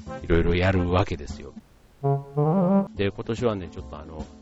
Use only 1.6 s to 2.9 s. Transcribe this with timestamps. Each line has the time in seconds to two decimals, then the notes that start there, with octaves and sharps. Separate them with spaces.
2.04 C#3
2.37 D3
2.45 D#3
2.53 G3
2.61 F3
2.69 G3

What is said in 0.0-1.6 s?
いろいろやるわけですよ。